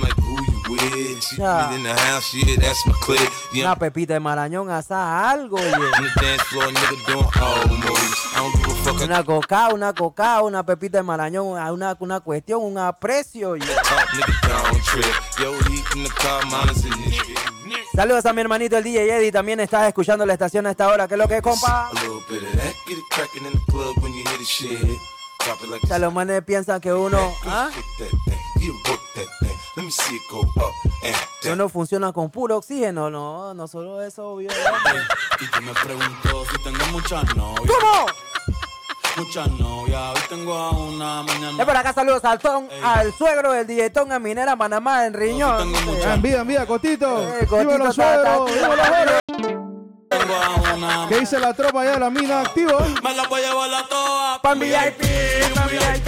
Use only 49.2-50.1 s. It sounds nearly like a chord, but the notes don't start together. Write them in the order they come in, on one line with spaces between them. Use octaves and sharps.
D4 F4 A3 A4 G3